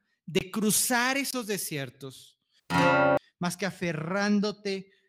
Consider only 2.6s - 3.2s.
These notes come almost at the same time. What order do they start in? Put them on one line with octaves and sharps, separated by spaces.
F2 C#3 F3 G3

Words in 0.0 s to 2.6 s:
de cruzar esos desiertos